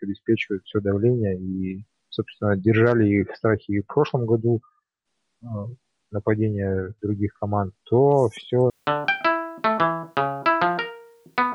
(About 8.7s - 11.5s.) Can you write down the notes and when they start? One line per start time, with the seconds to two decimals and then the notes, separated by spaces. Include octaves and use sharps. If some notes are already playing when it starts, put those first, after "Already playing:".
8.87 D3
9.08 G5
9.25 E4
9.64 A3
9.80 E3
10.17 C#3
10.46 E4
10.62 F3
10.79 A#4
11.38 B3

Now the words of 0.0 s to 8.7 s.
обеспечивают все давление и, собственно, держали их в страхе и в прошлом году э, нападения других команд, то все